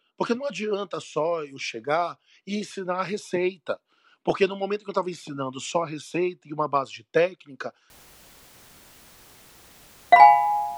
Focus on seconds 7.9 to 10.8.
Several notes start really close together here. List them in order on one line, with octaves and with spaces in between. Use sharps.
F5 B5 G#5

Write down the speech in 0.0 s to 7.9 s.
Porque não adianta só eu chegar e ensinar a receita. Porque no momento que eu estava ensinando só a receita e uma base de técnica,